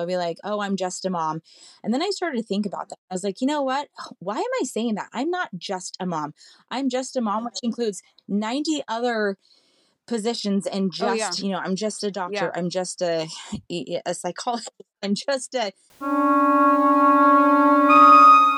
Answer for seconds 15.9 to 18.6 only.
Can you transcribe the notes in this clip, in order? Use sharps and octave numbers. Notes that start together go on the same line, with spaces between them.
C#4 D4
D#6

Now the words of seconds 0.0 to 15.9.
I'd be like, Oh, I'm just a mom. And then I started to think about that. I was like, you know what? Why am I saying that? I'm not just a mom. I'm just a mom, which includes 90 other positions and Oh, yeah. just, you know, I'm just a doctor. Yeah. I'm just a a psychologist. I'm just a